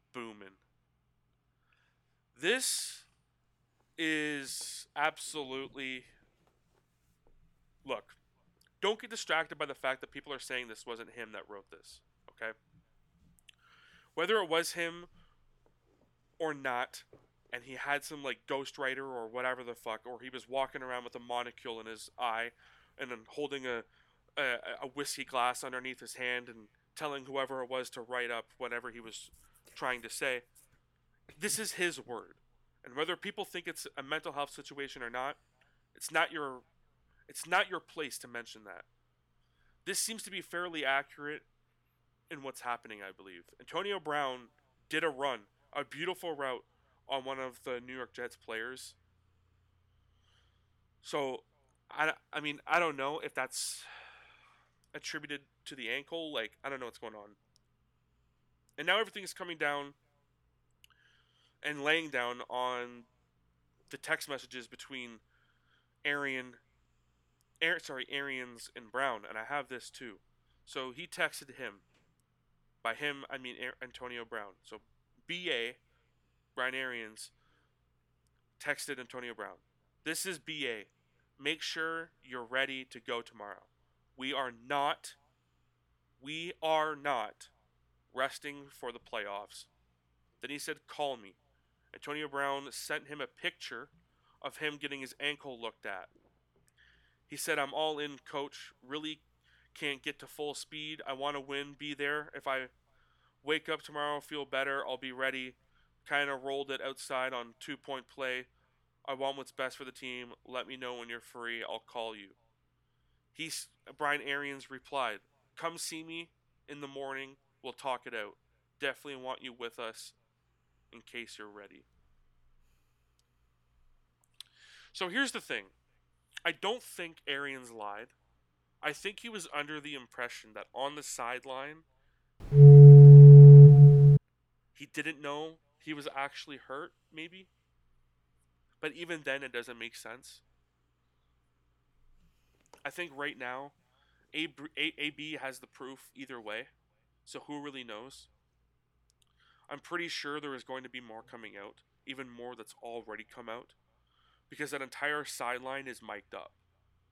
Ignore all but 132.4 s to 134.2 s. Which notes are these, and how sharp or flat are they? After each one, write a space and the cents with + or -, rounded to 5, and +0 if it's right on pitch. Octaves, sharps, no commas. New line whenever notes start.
D3 -45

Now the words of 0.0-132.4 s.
booming. This is absolutely. Look, don't get distracted by the fact that people are saying this wasn't him that wrote this, okay? Whether it was him or not, and he had some like ghostwriter or whatever the fuck, or he was walking around with a monocule in his eye and then holding a, a, a whiskey glass underneath his hand and telling whoever it was to write up whatever he was trying to say. This is his word. And whether people think it's a mental health situation or not, it's not your it's not your place to mention that. This seems to be fairly accurate in what's happening, I believe. Antonio Brown did a run, a beautiful route on one of the New York Jets players. So, I, I mean, I don't know if that's attributed to the ankle. Like, I don't know what's going on. And now everything is coming down and laying down on the text messages between Arian, Ar- sorry, Arians and Brown, and I have this too. So he texted him. By him, I mean Antonio Brown. So BA, Brian Arians, texted Antonio Brown. This is BA. Make sure you're ready to go tomorrow. We are not, we are not resting for the playoffs. Then he said, call me. Antonio Brown sent him a picture of him getting his ankle looked at. He said, I'm all in, coach. Really can't get to full speed. I want to win, be there. If I wake up tomorrow, feel better, I'll be ready. Kind of rolled it outside on two point play. I want what's best for the team. Let me know when you're free. I'll call you. He's Brian Arians replied, "Come see me in the morning. We'll talk it out. Definitely want you with us in case you're ready." So here's the thing. I don't think Arians lied. I think he was under the impression that on the sideline,